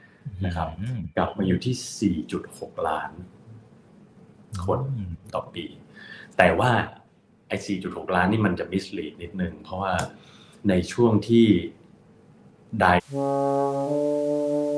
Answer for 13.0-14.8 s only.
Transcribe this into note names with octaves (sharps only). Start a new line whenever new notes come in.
C#3
D3